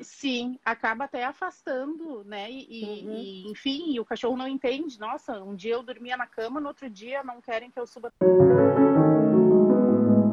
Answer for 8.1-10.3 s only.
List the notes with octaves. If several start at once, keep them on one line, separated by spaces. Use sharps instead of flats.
F#3 C#5
C#3
B4
C#4 A4
C#4 A4
D#3
A3
F#3
G#3
B3
A2
G#3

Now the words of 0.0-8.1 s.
Sim, acaba até afastando, né? E, e- Uhum. e, enfim, e o cachorro não entende. Nossa, um dia eu dormia na cama, no outro dia não querem que eu suba